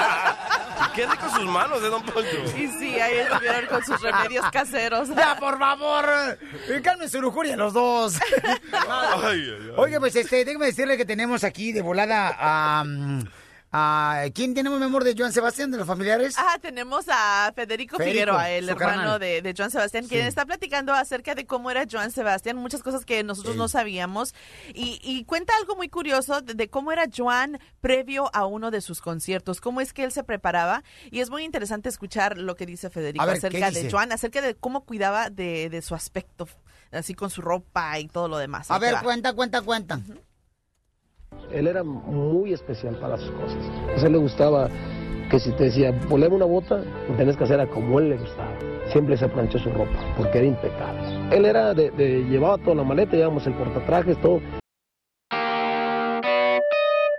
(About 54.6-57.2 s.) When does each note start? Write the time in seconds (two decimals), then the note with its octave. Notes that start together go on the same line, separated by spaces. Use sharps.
55.32 A#3 G4
56.24 B3 F#4 D5
56.72 D#5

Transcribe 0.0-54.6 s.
¿Qué hace con sus manos de Don Poncho? Y sí, ahí estuvieron con sus remedios caseros. Ya, por favor, eh, calmen su lujuria los dos. Oye, pues este, déjame decirle que tenemos aquí de volada a... mm, a- ¿Quién tenemos, mi amor, de Joan Sebastián, de los familiares? Ah, tenemos a Federico, Federico, Figueroa, el hermano de, de Joan Sebastián, quien está platicando acerca de cómo era Joan Sebastián, muchas cosas que nosotros no sabíamos, y, y cuenta algo muy curioso de, de cómo era Joan previo a uno de sus conciertos, cómo es que él se preparaba, y es muy interesante escuchar lo que dice Federico A ver, ¿qué acerca de Joan, acerca de cómo cuidaba de, de su aspecto, así con su ropa y todo lo demás. A ver, cuenta, cuenta, cuenta. Él era muy especial para sus cosas. A él le gustaba que si te decía, poneme una bota, lo tenés que hacer como él le gustaba. Siempre se planchó su ropa, porque era impecable. Él era de, de- llevaba toda la maleta, llevábamos el portatrajes, todo,